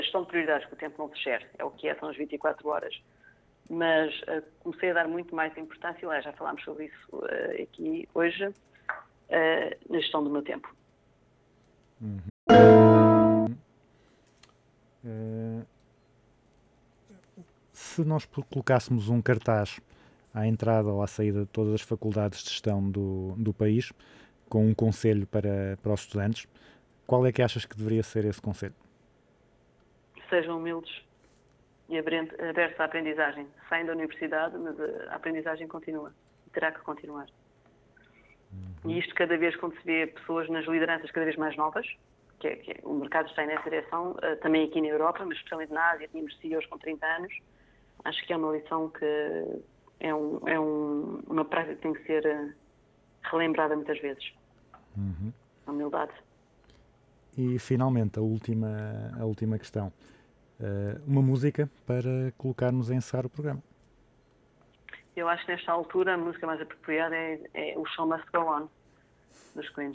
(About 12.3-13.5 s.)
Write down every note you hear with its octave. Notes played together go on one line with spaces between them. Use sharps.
A2 A3 B3 D#4 E4 A4 B4 F5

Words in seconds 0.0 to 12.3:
gestão de prioridades, que o tempo não se gere. É o que é, são as 24 horas. Mas uh, comecei a dar muito mais importância, e já falámos sobre isso uh, aqui hoje, uh, na gestão do meu tempo.